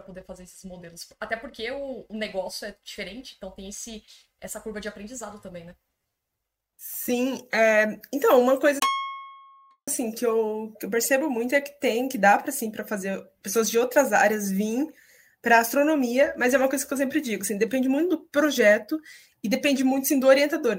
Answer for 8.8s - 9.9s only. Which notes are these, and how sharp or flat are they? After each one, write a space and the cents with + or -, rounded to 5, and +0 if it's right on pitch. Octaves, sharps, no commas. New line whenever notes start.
C#6 -30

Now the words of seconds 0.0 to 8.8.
poder fazer esses modelos? Até porque o, o negócio é diferente, então tem esse, essa curva de aprendizado também, né? Sim, é, então, uma coisa